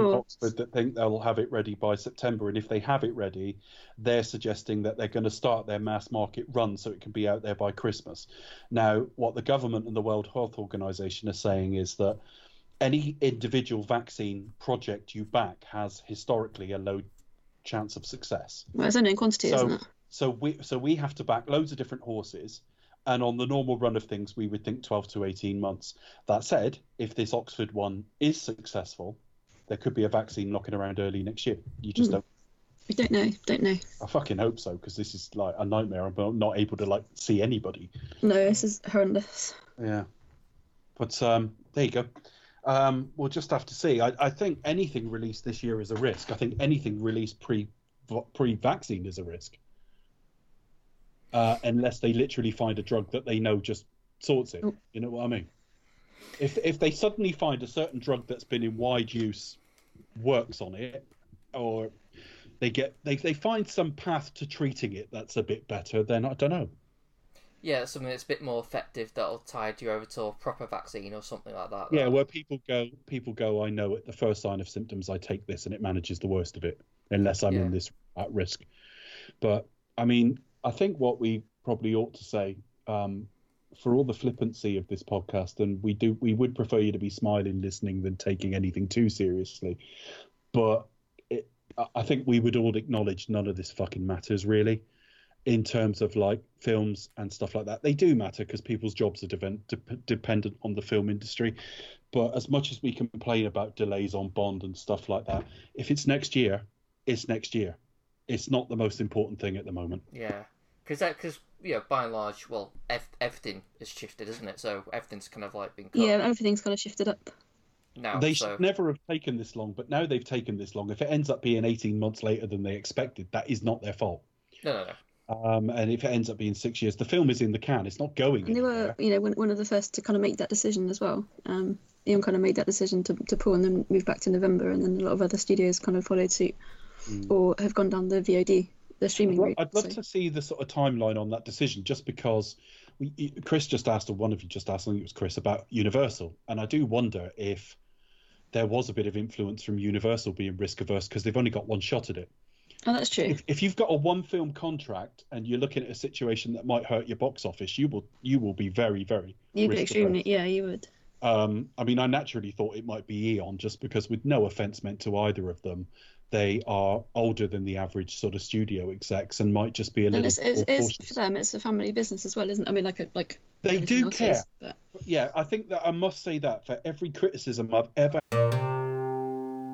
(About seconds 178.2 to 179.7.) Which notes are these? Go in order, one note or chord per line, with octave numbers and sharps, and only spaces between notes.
A#2
C3